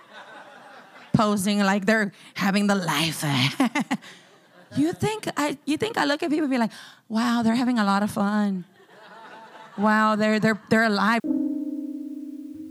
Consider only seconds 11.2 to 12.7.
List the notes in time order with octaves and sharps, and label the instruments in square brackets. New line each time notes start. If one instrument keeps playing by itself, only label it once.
[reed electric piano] C4 D4 D#4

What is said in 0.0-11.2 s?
Posing like they're having the life. you think I you think I look at people and be like, wow, they're having a lot of fun. Wow, they're they're they're alive.